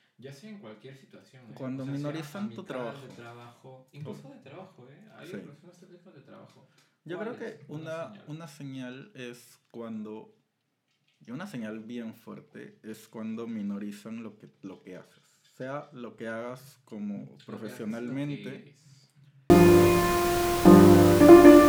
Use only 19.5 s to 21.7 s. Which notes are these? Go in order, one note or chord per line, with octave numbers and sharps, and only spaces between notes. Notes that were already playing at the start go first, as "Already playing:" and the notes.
Already playing: G2 F3 F4
G2 F3
D4
F4
D4